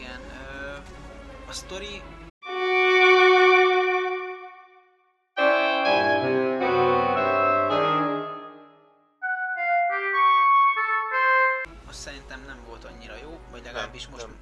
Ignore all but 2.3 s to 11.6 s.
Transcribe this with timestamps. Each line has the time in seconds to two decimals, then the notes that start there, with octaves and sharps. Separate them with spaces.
2.48 F#4 D6
5.38 C#4 E4 C5 D5 E5 G5
5.85 G2 A#2 G3 E4 G#5
6.22 C3
6.60 F#2 F#3 B3 C4 F#4
7.15 G2 C5 C#5 E5
7.69 D#3 D4 G#4
9.22 F#5
9.57 F5
9.91 G4
10.14 C#6
10.77 A4
11.12 C5